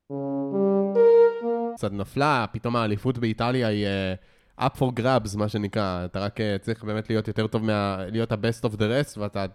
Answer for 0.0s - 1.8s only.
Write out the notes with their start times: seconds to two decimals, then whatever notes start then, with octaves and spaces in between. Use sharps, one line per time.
0.10 C#3
0.52 G3
0.96 A#4
1.43 A#3